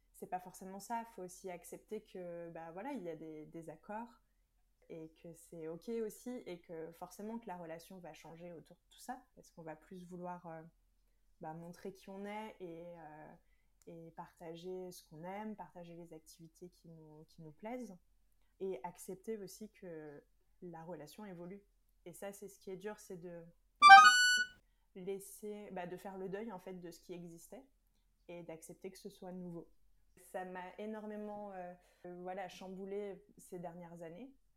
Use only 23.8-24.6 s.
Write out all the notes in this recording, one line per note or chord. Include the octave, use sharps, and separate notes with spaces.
D6
G5
D#6
F#6